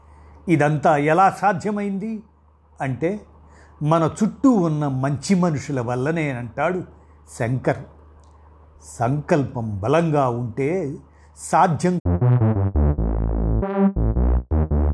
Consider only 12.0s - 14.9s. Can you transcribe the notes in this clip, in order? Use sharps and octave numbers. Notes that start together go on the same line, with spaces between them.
F2
B2
A2
G2
D2
A1
G3
A1
B1
D#2
D2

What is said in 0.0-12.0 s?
ఇదంతా ఎలా సాధ్యమైంది అంటే మన చుట్టూ ఉన్న మంచి మనుషుల వల్లనే అంటాడు శంకర్. సంకల్పం బలంగా ఉంటే సాధ్యం